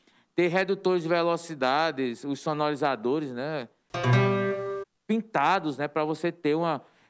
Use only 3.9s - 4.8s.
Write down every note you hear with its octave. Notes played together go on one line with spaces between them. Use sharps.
F3
B2
G3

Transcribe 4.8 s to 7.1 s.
Pintados, né? Para você ter uma.